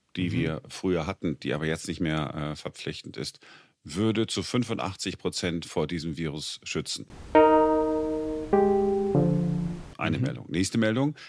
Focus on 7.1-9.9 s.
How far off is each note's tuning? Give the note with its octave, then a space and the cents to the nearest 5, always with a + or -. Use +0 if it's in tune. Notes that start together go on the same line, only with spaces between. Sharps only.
D#4 +5 A#4 -15
G#3 +0 G4 +0
D3 -25 F3 -5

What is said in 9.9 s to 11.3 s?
Eine mhm. Meldung. Nächste Meldung.